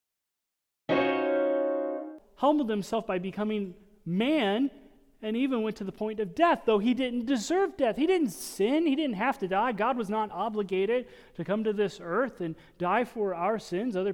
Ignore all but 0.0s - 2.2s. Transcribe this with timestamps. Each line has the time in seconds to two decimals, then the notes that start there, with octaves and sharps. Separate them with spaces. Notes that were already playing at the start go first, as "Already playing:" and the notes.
0.89 C#4 D#4 F4 F#4 C5 C#5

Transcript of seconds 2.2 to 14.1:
humbled Himself by becoming man and even went to the point of death, though he didn't deserve death. He didn't sin, he didn't have to die. God was not obligated to come to this earth and die for our sins, other